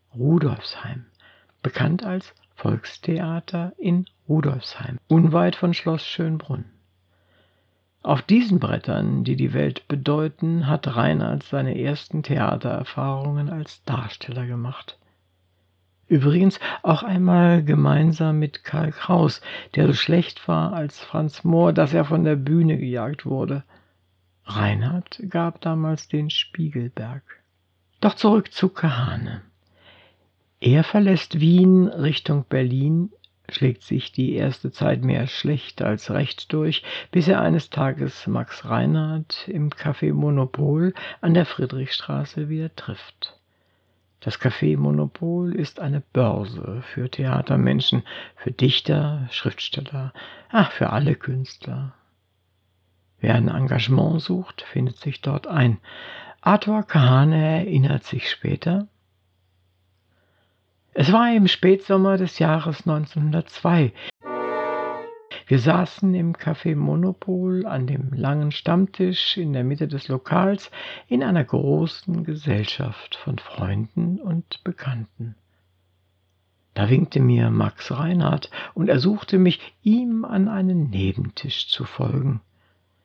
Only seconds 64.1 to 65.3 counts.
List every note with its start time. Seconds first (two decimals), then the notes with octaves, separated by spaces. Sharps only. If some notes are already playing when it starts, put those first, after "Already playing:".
64.25 B2 D4 A4 A#4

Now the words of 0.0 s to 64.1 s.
Rudolfsheim, bekannt als Volkstheater in Rudolfsheim, unweit von Schloss Schönbrunn. Auf diesen Brettern, die die Welt bedeuten, hat Reinhard seine ersten Theatererfahrungen als Darsteller gemacht. Übrigens auch einmal gemeinsam mit Karl Kraus, der so schlecht war als Franz Mohr, dass er von der Bühne gejagt wurde. Reinhard gab damals den Spiegelberg. Doch zurück zu Kahane. Er verlässt Wien Richtung Berlin, schlägt sich die erste Zeit mehr schlecht als recht durch, bis er eines Tages Max Reinhardt im Café Monopol an der Friedrichstraße wieder trifft. Das Café Monopol ist eine Börse für Theatermenschen, für Dichter, Schriftsteller, ach, für alle Künstler. Wer ein Engagement sucht, findet sich dort ein. Arthur Kahane erinnert sich später, es war im Spätsommer des Jahres 1902.